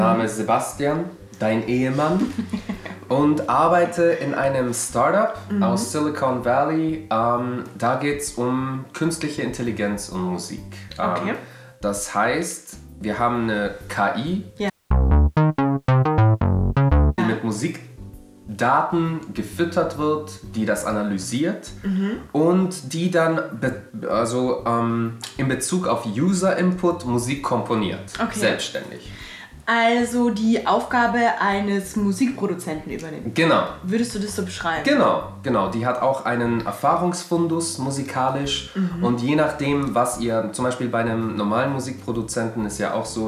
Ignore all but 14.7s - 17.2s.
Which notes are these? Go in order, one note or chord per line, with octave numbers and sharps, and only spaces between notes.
C2
D2
D#3
C#3
C3
D#3
A2
F#1
C#3
D2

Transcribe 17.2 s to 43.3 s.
die mit Musik Daten gefüttert wird, die das analysiert mhm. und die dann also ähm, in Bezug auf User Input Musik komponiert, okay. selbstständig. Also die Aufgabe eines Musikproduzenten übernehmen. Genau. Würdest du das so beschreiben? Genau, genau. Die hat auch einen Erfahrungsfundus musikalisch mhm. und je nachdem, was ihr, zum Beispiel bei einem normalen Musikproduzenten ist ja auch so,